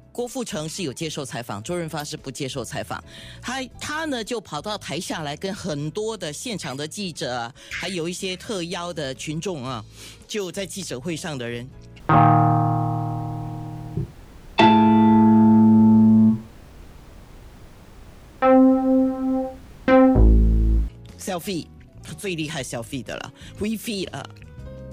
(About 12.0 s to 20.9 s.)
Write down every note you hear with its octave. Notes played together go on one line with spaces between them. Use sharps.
A#2 D#3
A2 F4 G#4 E5 A5
C4
C4
A1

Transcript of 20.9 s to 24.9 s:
selfie，他最厉害 selfie 的了，WeFi 了。